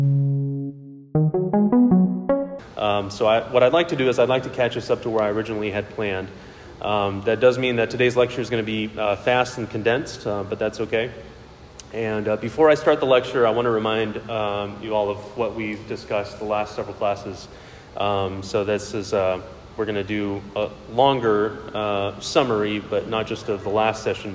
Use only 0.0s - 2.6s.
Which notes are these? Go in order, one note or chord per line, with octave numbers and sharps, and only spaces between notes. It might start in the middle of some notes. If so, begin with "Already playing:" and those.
Already playing: C#3
D#3
F#3
G#3
B3
F#3
C#4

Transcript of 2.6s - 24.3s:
um, so I, what I'd like to do is I'd like to catch us up to where I originally had planned. Um, that does mean that today's lecture is going to be uh, fast and condensed, uh, but that's okay. And before I start the lecture, I want to remind um, you all of what we've discussed the last several classes. Um, so this is uh, we're going to do a longer uh, summary, but not just of the last session,